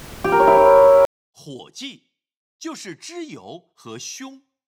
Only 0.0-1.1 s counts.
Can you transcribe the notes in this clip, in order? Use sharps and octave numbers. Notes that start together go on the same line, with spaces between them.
G4
A#4
C#5
E4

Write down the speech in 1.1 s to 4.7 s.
火祭，就是脂油和胸，